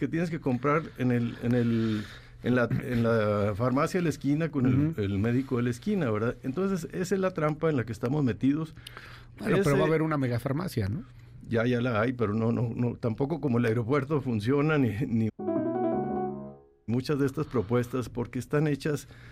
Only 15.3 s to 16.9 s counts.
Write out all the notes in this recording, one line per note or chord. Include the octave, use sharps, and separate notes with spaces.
G#2 F#4
E4
B2 D#4
E4
A#3 F#4
E4
C#2 F#4
F#4
C#2
F#4